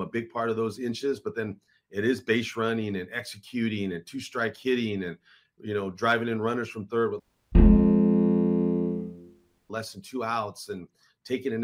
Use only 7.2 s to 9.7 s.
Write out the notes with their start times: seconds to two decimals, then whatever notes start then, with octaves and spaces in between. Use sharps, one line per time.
7.55 F2 G#3 C4